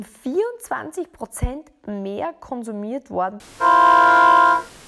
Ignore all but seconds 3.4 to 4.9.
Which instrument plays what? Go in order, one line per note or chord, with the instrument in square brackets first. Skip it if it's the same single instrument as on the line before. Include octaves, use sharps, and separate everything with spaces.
[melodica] E4 F4 A#4 C5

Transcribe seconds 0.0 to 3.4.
24 Prozent mehr konsumiert worden